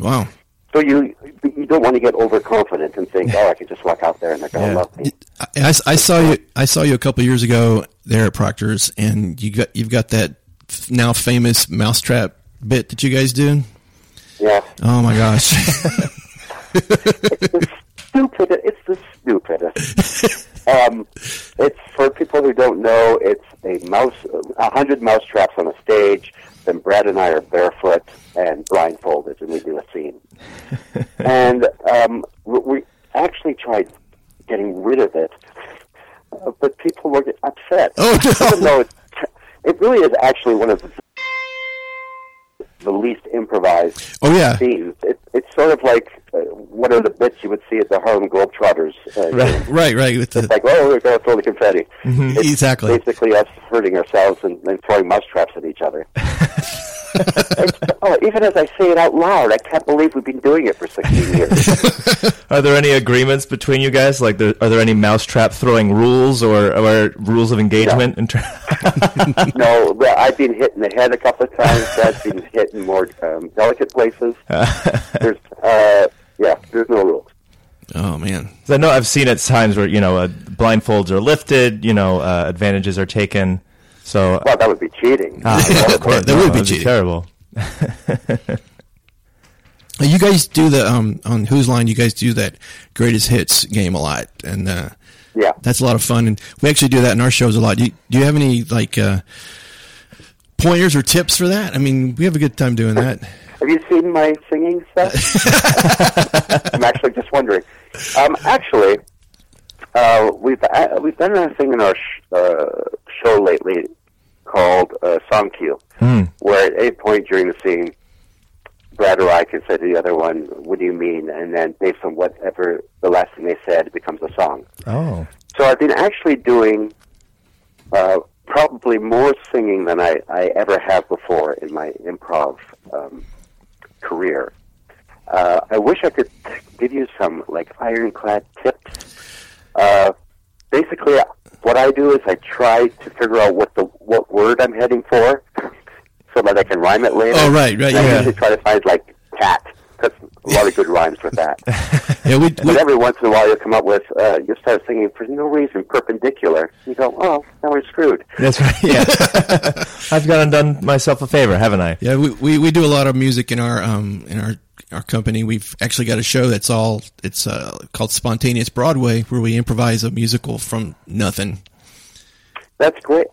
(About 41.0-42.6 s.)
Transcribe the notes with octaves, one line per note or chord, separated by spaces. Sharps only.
C5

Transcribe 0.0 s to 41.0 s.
Wow. So you you don't want to get overconfident and think, oh, I can just walk out there and they're going to Yeah. love me. I, I- I saw you. I saw you a couple years ago there at Proctor's, and you got you've got that now famous mousetrap bit that you guys do. Yeah. Oh my gosh! It's the stupid. It's the stupidest. um, it's for people who don't know. It's a mouse, a hundred mouse traps on a stage. Then Brad and I are barefoot and blindfolded, and we do a scene. and um, we we actually tried getting rid of it, uh, but people were upset. Oh, no. It's, it really is actually one of